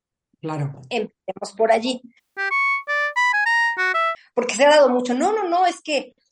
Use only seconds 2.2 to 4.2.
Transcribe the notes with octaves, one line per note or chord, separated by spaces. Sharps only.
G4
C#6
D5
B5
G#5
A#5
F#4
E5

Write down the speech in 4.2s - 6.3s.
porque se ha dado mucho. No, no, no, es que